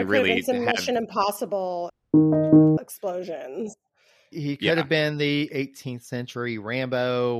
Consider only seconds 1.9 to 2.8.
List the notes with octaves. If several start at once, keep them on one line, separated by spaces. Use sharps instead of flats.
D#3
D#4
D#3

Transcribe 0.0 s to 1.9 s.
there really some have, Mission Impossible